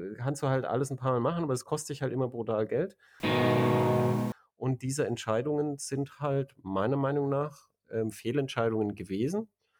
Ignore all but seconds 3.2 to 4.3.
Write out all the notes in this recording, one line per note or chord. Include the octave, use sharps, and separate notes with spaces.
G#2 B2 D#3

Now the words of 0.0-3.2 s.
kannst du halt alles ein paar Mal machen, aber es kostet dich halt immer brutal Geld.